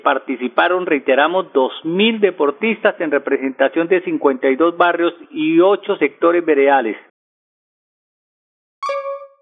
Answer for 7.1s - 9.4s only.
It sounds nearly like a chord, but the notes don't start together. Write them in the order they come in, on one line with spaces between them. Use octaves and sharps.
C#6 D6 C#5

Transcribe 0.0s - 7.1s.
participaron, reiteramos, dos mil deportistas en representación de 52 barrios y ocho sectores veredales.